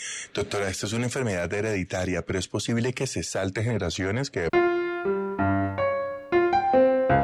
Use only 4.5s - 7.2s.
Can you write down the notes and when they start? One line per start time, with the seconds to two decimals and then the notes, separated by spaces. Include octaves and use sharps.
4.53 F4
5.05 G3
5.39 G2
5.78 C#5
6.32 F4
6.53 G5
6.73 C4
7.09 C#2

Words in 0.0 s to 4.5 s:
Doctora, esta es una enfermedad hereditaria, pero es posible que se salte generaciones, que de